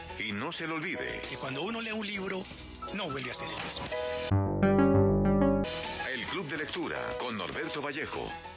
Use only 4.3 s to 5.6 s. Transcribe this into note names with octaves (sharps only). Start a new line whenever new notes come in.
G2
G1
G3
C#4
G2
G1
G3
C#4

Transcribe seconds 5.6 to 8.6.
el Club de Lectura con Norberto Vallejo.